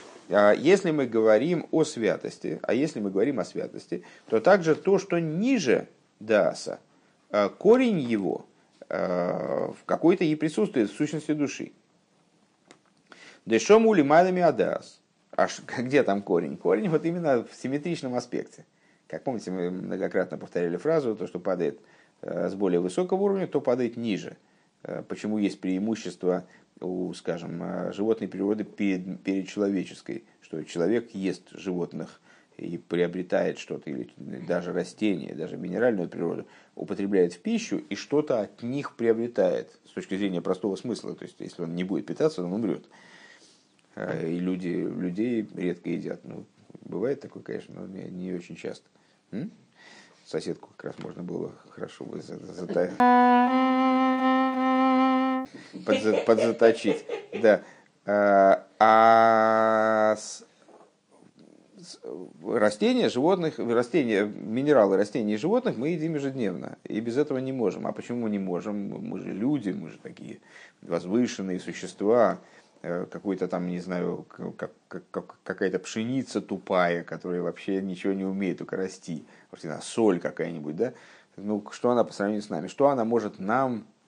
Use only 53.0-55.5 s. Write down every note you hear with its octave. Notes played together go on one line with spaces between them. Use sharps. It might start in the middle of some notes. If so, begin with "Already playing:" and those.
Already playing: B3
C4
C4
C4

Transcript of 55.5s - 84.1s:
подзаточить. Да. А, а растения, животных, растения, минералы растений и животных мы едим ежедневно. И без этого не можем. А почему мы не можем? Мы же люди, мы же такие возвышенные существа. Э, какой-то там, не знаю, как, как, какая-то пшеница тупая, которая вообще ничего не умеет только расти. Может, соль какая-нибудь, да? ну, что она по сравнению с нами, что она может нам